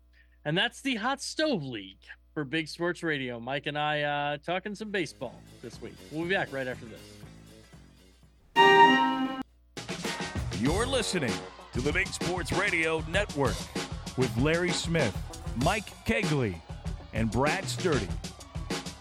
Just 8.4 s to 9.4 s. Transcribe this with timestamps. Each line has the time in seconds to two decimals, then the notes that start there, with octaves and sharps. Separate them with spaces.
8.56 G4 A#5
8.88 C4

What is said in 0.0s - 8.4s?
And that's the Hot Stove League for Big Sports Radio. Mike and I uh, talking some baseball this week. We'll be back right after this.